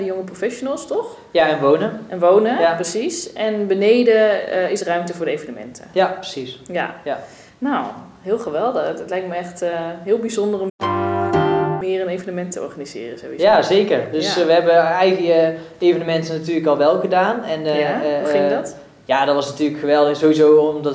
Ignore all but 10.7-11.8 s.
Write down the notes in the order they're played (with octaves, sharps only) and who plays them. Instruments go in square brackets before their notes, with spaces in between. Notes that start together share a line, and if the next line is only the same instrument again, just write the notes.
[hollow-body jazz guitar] G2 C6 [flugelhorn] G3 [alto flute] F4
[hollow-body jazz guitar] D#3 [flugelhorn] D4 [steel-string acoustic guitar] G4